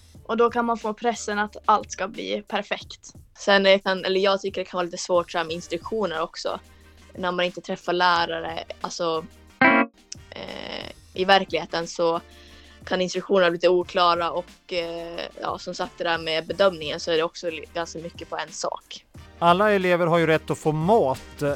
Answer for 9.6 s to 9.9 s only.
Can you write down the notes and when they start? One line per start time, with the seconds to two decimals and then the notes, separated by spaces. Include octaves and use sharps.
9.61 C4
9.64 E4
9.67 C#4
9.70 A#3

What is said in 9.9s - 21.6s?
eh, i verkligheten så kan instruktionerna bli lite oklara och eh, ja, som sagt det där med bedömningen så är det också ganska mycket på en sak. Alla elever har ju rätt att få mat.